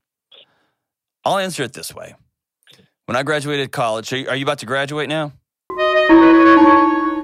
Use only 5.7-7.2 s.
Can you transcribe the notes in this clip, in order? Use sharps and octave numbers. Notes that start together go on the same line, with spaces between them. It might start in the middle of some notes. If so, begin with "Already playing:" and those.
Already playing: F#4
D#5
D#5
E4 C#5
B4
C#5
C#5
D#4 C#5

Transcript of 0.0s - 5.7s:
I'll answer it this way. When I graduated college, are you, are you about to graduate now?